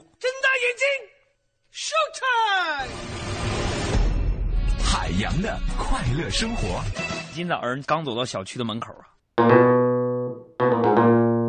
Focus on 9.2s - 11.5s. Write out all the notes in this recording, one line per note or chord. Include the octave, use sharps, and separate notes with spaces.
A#2
B2
B2
A#2
G#2
A#2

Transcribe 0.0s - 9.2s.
睁大眼睛，show time！海洋的快乐生活。今早上刚走到小区的门口啊，